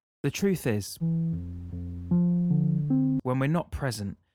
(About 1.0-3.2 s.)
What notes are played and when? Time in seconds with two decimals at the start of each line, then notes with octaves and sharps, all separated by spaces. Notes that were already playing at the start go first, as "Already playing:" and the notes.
Already playing: E3
1.33 F2
1.72 F2
2.11 F3
2.50 D3
2.90 C4